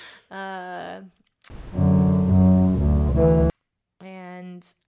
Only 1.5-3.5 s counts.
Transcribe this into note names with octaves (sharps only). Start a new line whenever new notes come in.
F#2 D3
F#2
D2
D2 E3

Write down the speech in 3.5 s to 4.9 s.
and